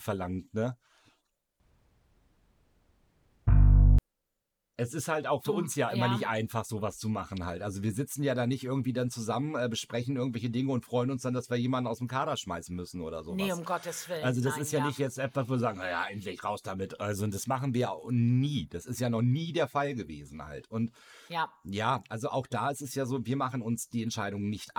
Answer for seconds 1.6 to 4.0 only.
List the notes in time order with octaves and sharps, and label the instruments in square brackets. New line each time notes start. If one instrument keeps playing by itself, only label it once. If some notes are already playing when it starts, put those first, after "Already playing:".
[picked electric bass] G1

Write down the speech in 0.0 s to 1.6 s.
verlangt, ne?